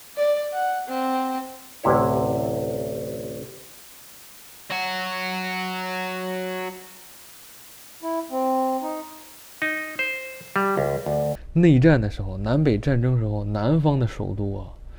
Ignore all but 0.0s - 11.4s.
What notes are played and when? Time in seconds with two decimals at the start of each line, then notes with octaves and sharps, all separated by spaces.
0.17 D5
0.53 F#5
0.88 C4
1.83 A1 D2 C3 E4 C#5
4.70 F#3 F#4
8.03 E4
8.31 C4
8.82 D#4
9.62 D#4
9.99 C5
10.56 G3
10.77 C#2
11.06 D2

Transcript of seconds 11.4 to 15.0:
内战的时候，南北战争时候南方的首都啊。